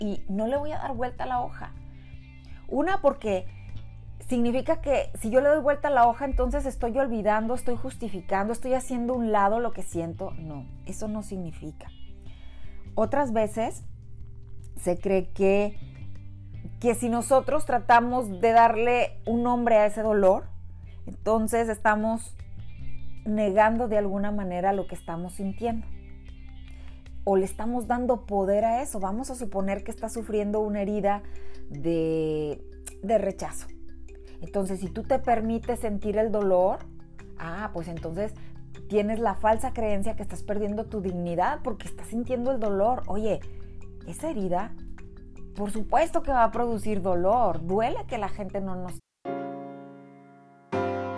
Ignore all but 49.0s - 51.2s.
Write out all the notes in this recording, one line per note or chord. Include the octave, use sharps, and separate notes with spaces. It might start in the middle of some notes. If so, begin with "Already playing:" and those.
C#3 G3 C#4 F4
G2 G3 C4 F4